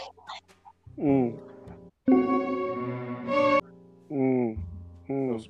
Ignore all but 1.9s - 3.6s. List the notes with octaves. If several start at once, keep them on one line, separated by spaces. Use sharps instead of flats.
C4 F#4 C#5
B2
D4 C#5